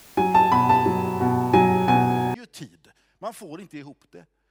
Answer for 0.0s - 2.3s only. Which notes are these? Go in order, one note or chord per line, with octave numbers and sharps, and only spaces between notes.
F#3 G#5
A5
B2 B5
A5
F#3
B2
F#3 G#5
B2 G#5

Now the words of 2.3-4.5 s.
ju tid. Man får inte ihop det.